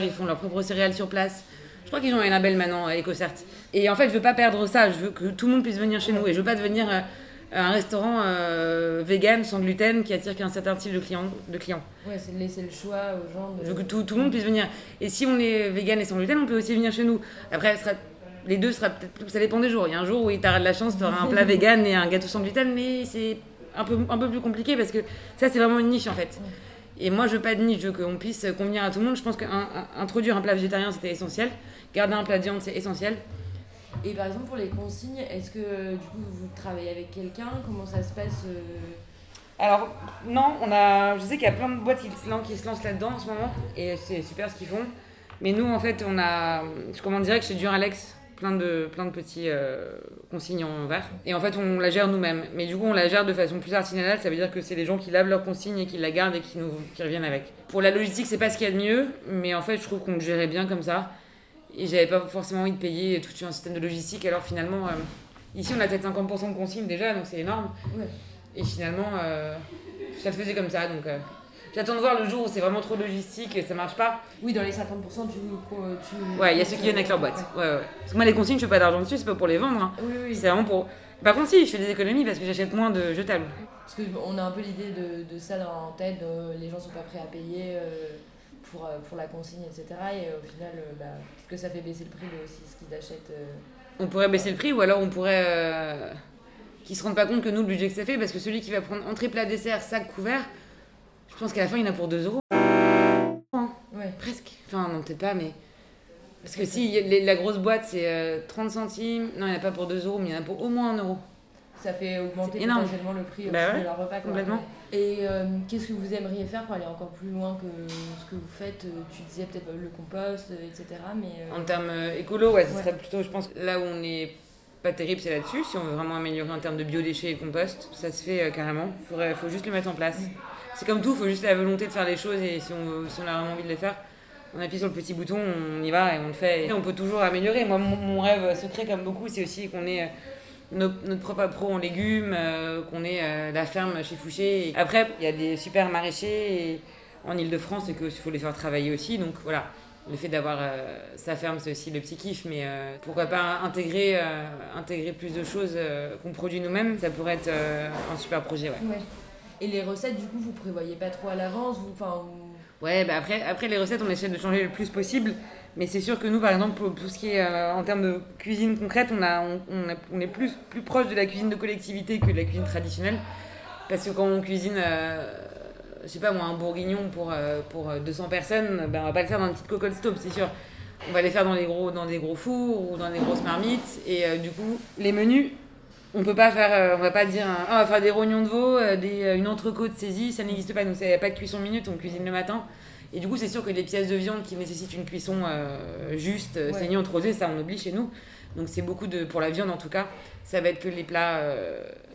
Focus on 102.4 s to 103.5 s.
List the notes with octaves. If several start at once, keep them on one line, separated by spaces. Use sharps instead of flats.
B2 G3 D#4 E4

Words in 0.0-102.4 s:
Ils font leurs propres céréales sur place. Je crois qu'ils ont un label maintenant, à EcoCert. Et en fait, je veux pas perdre ça. Je veux que tout le monde puisse venir chez nous. Et je veux pas devenir euh, un restaurant euh, vegan sans gluten qui attire qu'un certain type de clients. De clients. Ouais, c'est de laisser le choix aux gens. De... Je veux que tout, tout le monde puisse venir. Et si on est vegan et sans gluten, on peut aussi venir chez nous. Après, sera- les deux sera peut-être. Ça dépend des jours. Il y a un jour où tu de la chance, tu auras un plat vegan et un gâteau sans gluten, mais c'est un peu, un peu plus compliqué parce que ça, c'est vraiment une niche en fait. Et moi, je veux pas de niche, je veux qu'on puisse convenir à tout le monde. Je pense qu'introduire un plat végétarien, c'était essentiel. Garder un plat de viande, c'est essentiel. Et par exemple, pour les consignes, est-ce que euh, du coup vous travaillez avec quelqu'un? Comment ça se passe euh, Alors, non, on a, je sais qu'il y a plein de boîtes qui se, lancent, là-dedans en ce moment, et c'est super ce qu'ils font. Mais nous, en fait, on a, je commande direct chez Duralex, plein de, plein de petits euh, consignes en verre. Et en fait, on la gère nous-mêmes. Mais du coup, on la gère de façon plus artisanale, ça veut dire que c'est les gens qui lavent leurs consignes et qui la gardent et qui, nous, qui reviennent avec. Pour la logistique, c'est pas ce qu'il y a de mieux, mais en fait, je trouve qu'on le gérait bien comme ça. Et j'avais pas forcément envie de payer tout un système de logistique, alors finalement, euh, ici, on a peut-être 50% de consignes déjà, donc c'est énorme. Ouais. Et finalement, euh, ça le faisait comme ça. Donc, euh, j'attends de voir le jour où c'est vraiment trop logistique et ça marche pas. Oui, dans les 50%, tu. tu Ouais, il y a ceux qui viennent avec leur boîte. Ouais, ouais. Parce que moi, les consignes, je fais pas d'argent dessus, c'est pas pour les vendre. hein. Oui, oui. C'est vraiment pour. Par contre, si, je fais des économies parce que j'achète moins de jetables. Parce qu'on a un peu l'idée de, de ça dans, en tête, les gens sont pas prêts à payer euh, pour, euh, pour la consigne, etc. Et euh, au final, euh, bah, parce que ça fait baisser le prix de aussi ce qu'ils achètent. On pourrait baisser le prix ou alors on pourrait. Qu'ils se rendent pas compte que nous, le budget que ça fait, parce que celui qui va prendre entrée, plat, dessert, sac, couvert, je pense qu'à la fin, il y en a pour 2 euros.